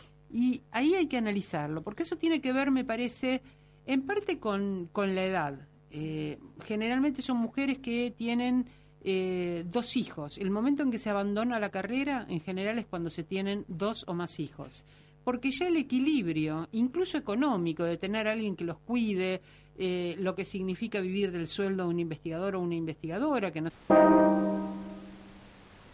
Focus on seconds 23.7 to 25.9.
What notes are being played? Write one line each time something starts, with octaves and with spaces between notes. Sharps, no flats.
G3 D#4 E4 C5 D#5 G5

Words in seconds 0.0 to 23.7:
Y ahí hay que analizarlo, porque eso tiene que ver, me parece, en parte con, con la edad. Eh, generalmente son mujeres que tienen eh, dos hijos. El momento en que se abandona la carrera, en general, es cuando se tienen dos o más hijos. Porque ya el equilibrio, incluso económico, de tener a alguien que los cuide, eh, lo que significa vivir del sueldo de un investigador o una investigadora, que no